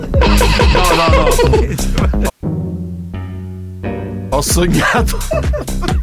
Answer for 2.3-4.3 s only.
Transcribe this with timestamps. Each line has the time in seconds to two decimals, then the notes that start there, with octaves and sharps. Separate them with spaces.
2.43 F2 G#2 D#3 F#3
3.14 F#2
3.83 C2 G2 A#2 F#3 A#3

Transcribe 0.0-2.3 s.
No, no, no.